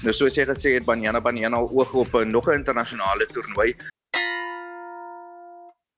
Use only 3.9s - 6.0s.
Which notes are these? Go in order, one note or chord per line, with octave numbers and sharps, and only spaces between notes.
F4 A#5 B5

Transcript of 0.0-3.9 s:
Nou soos jy gesê het, Banyana Banyana al oog op 'n nog 'n internasionale toernooi